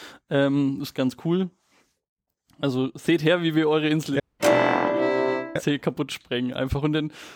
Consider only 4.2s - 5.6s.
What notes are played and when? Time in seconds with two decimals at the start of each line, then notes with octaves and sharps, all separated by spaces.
4.43 F1 B2 E3 G3 D4 E4
4.97 C3 E4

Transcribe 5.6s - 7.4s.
jetzt hier kaputt sprengen. Einfach und dann,